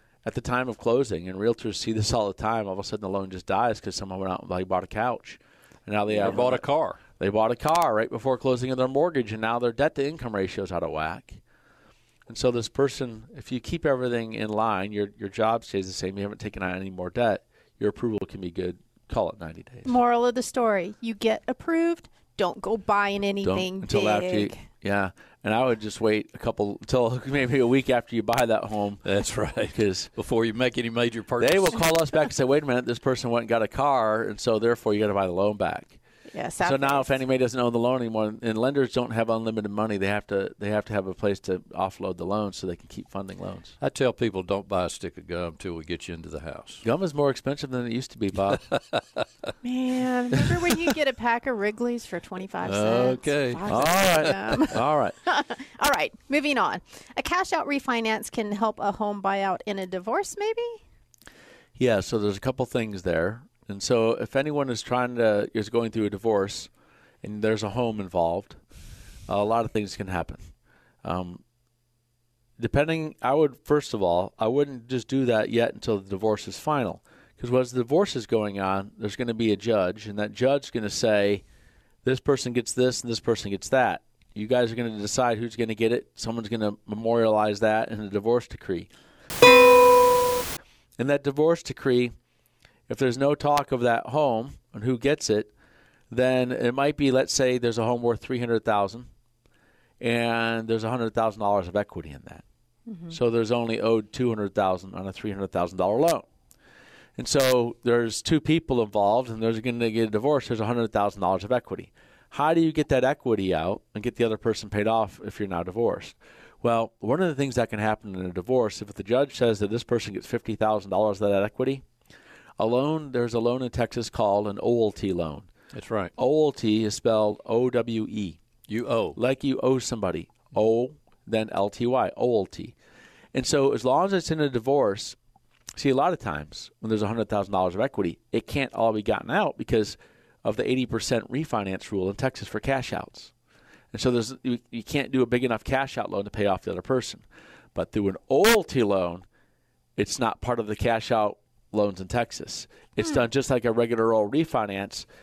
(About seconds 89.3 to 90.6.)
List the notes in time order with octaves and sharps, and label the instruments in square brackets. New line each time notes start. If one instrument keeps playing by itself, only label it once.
[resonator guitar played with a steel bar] C4 B4